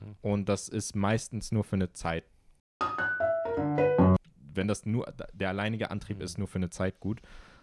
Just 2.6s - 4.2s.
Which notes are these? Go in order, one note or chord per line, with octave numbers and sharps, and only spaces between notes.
D#6
F#6
E5
A#4
D3
B4
F#2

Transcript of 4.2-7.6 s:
wenn das nur der alleinige Antrieb ist, nur für eine Zeit gut.